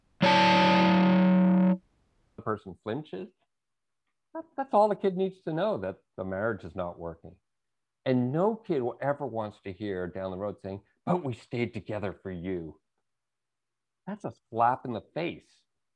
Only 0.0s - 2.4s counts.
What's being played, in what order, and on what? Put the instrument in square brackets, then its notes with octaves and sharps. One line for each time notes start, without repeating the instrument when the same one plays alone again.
[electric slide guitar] F#3 E4 C#5 D5 G5 A5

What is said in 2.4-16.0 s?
person flinches. That, that's all the kid needs to know that the marriage is not working. And no kid will ever wants to hear down the road saying, but we stayed together for you. That's a slap in the face